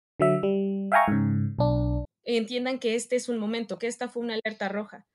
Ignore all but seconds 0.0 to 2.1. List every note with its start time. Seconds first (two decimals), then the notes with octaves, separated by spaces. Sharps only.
0.20 D3 F#3 E5
0.43 G3
0.92 E5 F5 G5 G#5 A#5 C#6
1.08 G#2 C#3
1.59 B1 D4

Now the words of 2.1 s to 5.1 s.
entiendan que este es un momento, que esta fue una alerta roja.